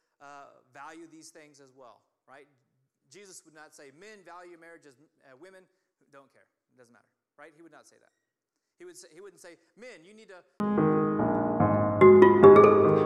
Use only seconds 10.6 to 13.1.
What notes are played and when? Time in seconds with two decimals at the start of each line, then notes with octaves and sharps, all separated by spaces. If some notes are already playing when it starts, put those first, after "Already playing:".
Already playing: G#3
10.78 D#3
11.19 A#1
11.60 G#2
12.01 G#3 F#4
12.22 F4
12.43 G#2 G4
12.56 G#4
12.64 A4
12.85 D#3